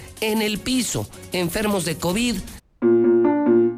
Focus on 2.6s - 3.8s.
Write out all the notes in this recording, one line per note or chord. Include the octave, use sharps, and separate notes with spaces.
A#2
A#2
D4
A#2